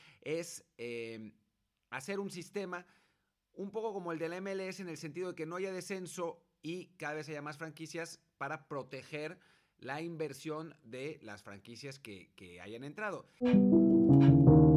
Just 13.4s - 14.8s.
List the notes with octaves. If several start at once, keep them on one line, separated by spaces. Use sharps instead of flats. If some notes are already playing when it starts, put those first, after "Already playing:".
Already playing: B3
G3
E4
E4
C#3
D#2
D#2